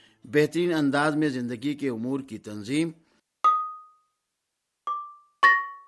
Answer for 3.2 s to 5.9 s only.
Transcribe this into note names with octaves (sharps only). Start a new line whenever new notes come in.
D#6
D6
C#6 A6 A#6